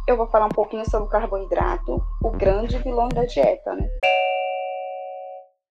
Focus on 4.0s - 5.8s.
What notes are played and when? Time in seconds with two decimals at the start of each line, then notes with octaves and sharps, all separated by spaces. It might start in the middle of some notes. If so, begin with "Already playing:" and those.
4.03 C#5 D#5 F#5 D7 E7 F7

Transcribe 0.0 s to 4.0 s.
Eu vou falar um pouquinho sobre o carboidrato, o grande vilão da dieta, né?